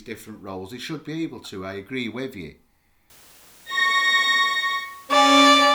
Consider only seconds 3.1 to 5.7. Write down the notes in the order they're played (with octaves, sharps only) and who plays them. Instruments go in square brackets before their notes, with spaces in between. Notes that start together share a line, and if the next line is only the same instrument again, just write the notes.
[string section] C#6 A#6
[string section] C#4 [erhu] D5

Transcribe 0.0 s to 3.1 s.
different roles. They should be able to. I agree with you,